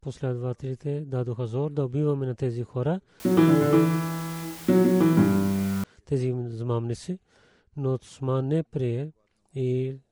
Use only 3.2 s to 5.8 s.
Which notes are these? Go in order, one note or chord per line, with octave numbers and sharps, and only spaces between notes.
F#3
E3
D3
D3
E3
F#3
F#3
E3
G2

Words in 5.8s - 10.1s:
тези змамници, но Усман не прие и